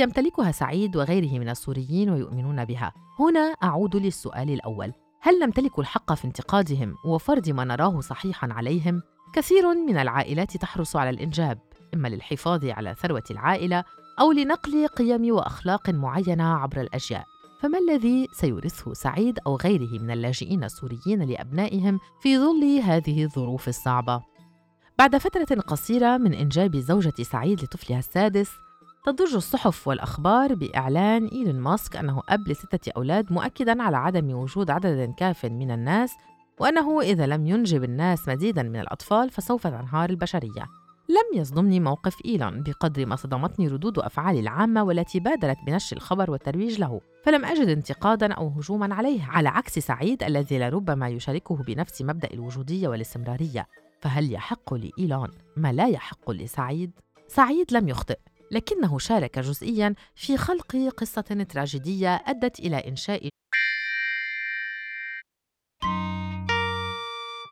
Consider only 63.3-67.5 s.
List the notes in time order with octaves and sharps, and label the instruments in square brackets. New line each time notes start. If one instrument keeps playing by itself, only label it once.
[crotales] G6 A6 A#6 C7 D7 F#7
[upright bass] F#2 [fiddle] D#4 [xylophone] C6 B6
[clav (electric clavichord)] A#4 [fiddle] D6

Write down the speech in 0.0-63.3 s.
يمتلكها سعيد وغيره من السوريين ويؤمنون بها. هنا أعود للسؤال الأول. هل نمتلك الحق في انتقادهم وفرض ما نراه صحيحا عليهم؟ كثير من العائلات تحرص على الإنجاب إما للحفاظ على ثروة العائلة أو لنقل قيم وأخلاق معينة عبر الأجيال فما الذي سيورثه سعيد أو غيره من اللاجئين السوريين لأبنائهم في ظل هذه الظروف الصعبة؟ بعد فترة قصيرة من إنجاب زوجة سعيد لطفلها السادس تضج الصحف والأخبار بإعلان إيلون ماسك أنه أب لستة أولاد مؤكداً على عدم وجود عدد كاف من الناس وأنه إذا لم ينجب الناس مزيداً من الأطفال فسوف تنهار البشرية لم يصدمني موقف إيلون بقدر ما صدمتني ردود أفعال العامة والتي بادرت بنشر الخبر والترويج له. فلم أجد انتقادا أو هجوما عليه على عكس سعيد الذي لربما يشاركه بنفس مبدأ الوجودية والاستمرارية. فهل يحق لإيلون؟ ما لا يحق لسعيد؟ سعيد لم يخطئ. لكنه شارك جزئيا في خلق قصة تراجيدية أدت إلى إنشاء